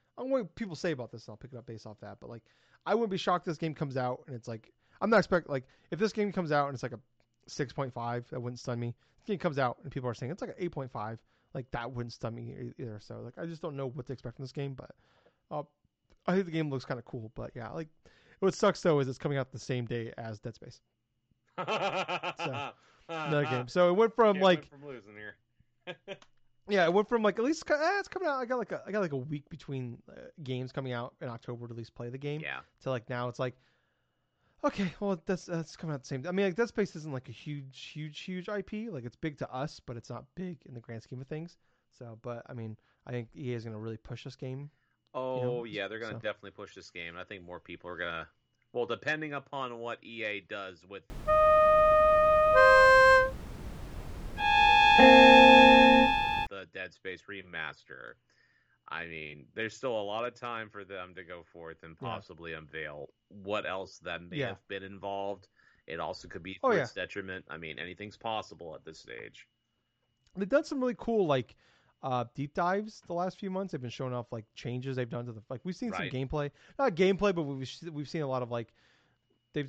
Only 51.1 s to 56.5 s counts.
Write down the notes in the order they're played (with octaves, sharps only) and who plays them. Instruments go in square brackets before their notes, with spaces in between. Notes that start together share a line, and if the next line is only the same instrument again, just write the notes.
[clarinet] D#5
[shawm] C5
[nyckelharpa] G#5 A5
[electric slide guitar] A#3 C4